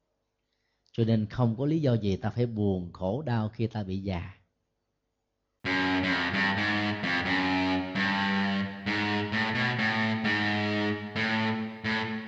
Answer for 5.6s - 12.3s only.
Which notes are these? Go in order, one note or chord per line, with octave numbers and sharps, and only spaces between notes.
F#2
F#2
F2
G2
G#2
F2
F#2
G2
G#2
A2
B2
A2
G#2
A2
A2